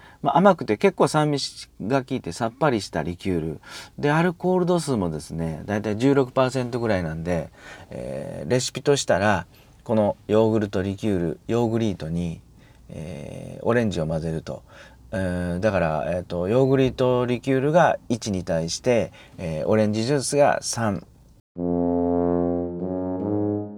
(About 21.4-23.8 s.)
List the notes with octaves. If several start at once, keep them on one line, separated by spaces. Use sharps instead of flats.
F2
F#2
G#2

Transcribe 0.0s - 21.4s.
まあ、甘くて結構酸味が効いてさっぱりしたリキュール でアルコール度数もですねだいたい16%ぐらいなんで、えーレシピとしたらこのヨーグルトリキュールヨーグリートに、えーオレンジを混ぜると。えーだから、えー、とヨーグリートリキュールが1に対して、えーオレンジジュースが3